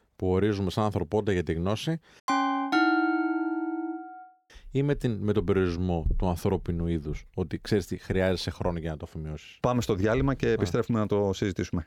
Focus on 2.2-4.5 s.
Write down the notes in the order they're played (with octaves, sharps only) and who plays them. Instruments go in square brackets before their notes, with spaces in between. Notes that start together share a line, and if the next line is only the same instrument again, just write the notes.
[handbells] C#4 G5 C6
[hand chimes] D#4 E4 [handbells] F#5 F6